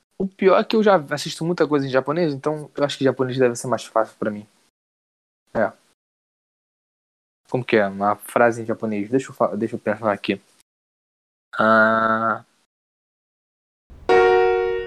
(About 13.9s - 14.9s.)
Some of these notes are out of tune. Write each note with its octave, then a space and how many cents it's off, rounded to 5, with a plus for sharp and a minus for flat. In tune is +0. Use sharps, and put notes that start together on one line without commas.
F#4 +0 A#4 +0